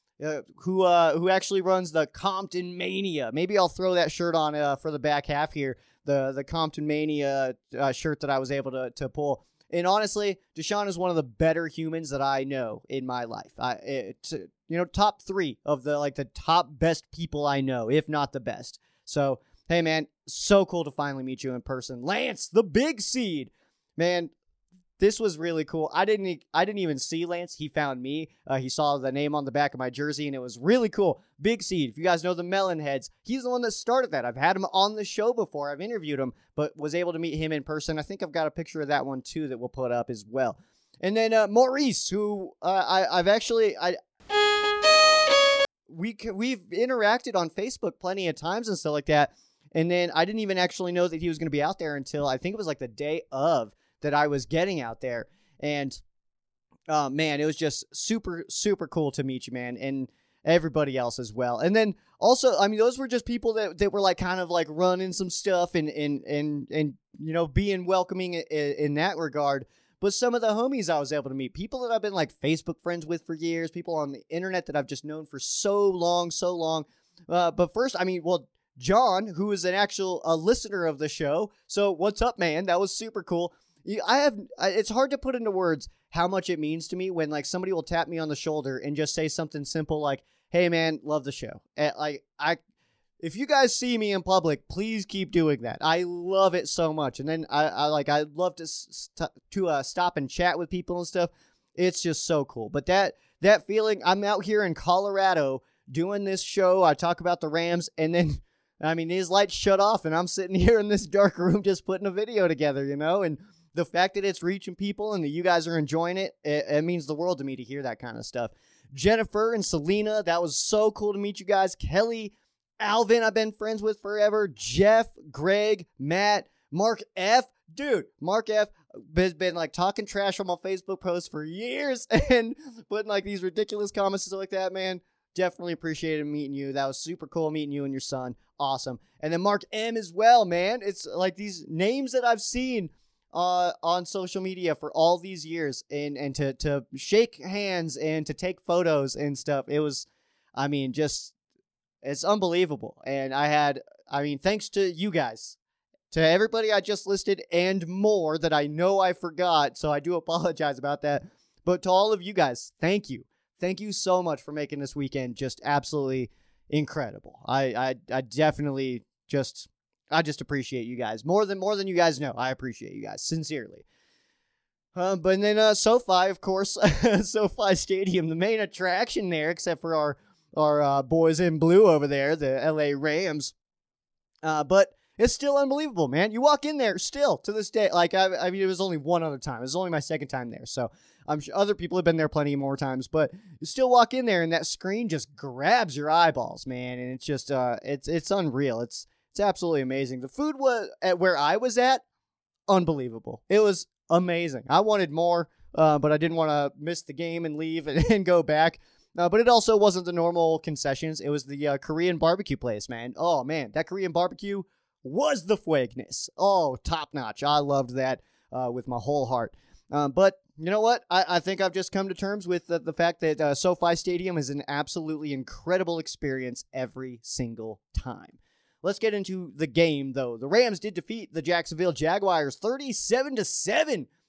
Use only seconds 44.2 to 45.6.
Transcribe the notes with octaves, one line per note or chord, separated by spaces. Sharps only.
G#4
D#5
C#5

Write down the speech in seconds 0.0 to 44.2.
who uh, who actually runs the Compton Mania. Maybe I'll throw that shirt on uh, for the back half here. The the Compton Mania uh, shirt that I was able to to pull. And honestly, Deshaun is one of the better humans that I know in my life. I you know top three of the like the top best people I know, if not the best. So hey man, so cool to finally meet you in person, Lance, the big seed, man this was really cool. I didn't I didn't even see Lance. He found me. Uh, he saw the name on the back of my jersey, and it was really cool. Big Seed. If you guys know the Melon Heads, he's the one that started that. I've had him on the show before. I've interviewed him, but was able to meet him in person. I think I've got a picture of that one too that we'll put up as well. And then uh, Maurice, who uh, I I've actually I